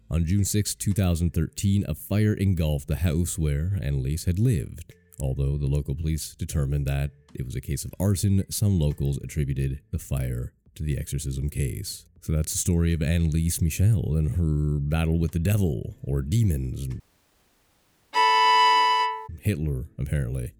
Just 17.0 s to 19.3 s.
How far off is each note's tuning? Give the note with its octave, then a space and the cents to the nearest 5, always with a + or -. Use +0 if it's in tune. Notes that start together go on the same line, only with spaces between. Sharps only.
A4 +0 B5 +0